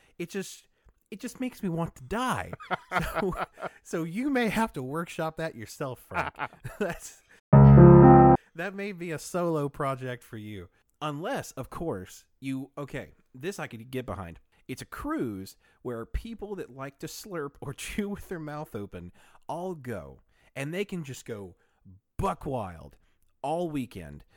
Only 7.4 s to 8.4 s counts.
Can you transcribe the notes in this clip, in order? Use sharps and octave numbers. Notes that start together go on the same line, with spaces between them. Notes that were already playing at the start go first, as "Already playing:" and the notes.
C#2
F3
C4